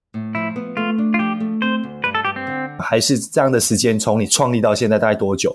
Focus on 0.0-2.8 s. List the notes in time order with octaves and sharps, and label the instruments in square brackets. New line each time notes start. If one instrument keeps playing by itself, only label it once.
[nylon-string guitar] A2
[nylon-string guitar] F3 [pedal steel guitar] E4
[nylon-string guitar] B3
[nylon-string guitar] A3 [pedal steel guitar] F4
[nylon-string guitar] D4
[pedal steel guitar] F4
[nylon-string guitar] F3 [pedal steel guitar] G4
[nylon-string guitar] A3
[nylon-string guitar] C4 [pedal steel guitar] C5
[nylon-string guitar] D2
[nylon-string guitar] G2 [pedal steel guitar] B4
[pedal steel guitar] A4
[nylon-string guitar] G2 [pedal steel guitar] G4
[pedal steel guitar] C4
[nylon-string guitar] D3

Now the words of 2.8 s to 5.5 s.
还是这样的时间从你创立到现在大概多久？